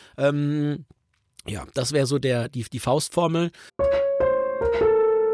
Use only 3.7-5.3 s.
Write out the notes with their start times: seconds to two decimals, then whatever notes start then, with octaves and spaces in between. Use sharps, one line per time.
3.79 C#5
4.20 C5
4.61 A#4
4.81 A4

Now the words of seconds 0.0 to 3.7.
Ähm, ja, das wäre so der, die, die Faustformel.